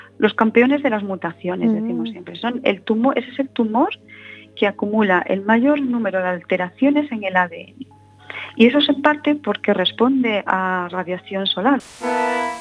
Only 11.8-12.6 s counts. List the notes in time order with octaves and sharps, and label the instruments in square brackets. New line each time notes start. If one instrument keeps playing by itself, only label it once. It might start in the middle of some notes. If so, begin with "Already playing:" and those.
[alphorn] A#3 [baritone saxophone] B3 [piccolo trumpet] E4 [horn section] A5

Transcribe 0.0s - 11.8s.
los campeones de las mutaciones, Mm. decimos siempre. Son el tumor, ese es el tumor que acumula el mayor número de alteraciones en el ADN. Y eso es en parte porque responde a radiación solar.